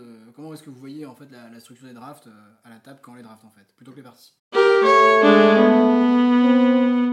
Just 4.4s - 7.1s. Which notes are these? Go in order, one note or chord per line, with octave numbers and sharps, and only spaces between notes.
G4 A#4
A3 C#5
G#3 D4
B3
C4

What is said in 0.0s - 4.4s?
euh, comment est-ce que vous voyez, en fait, la, la structure des drafts euh, à la table quand on les draft, en fait Plutôt que les parties?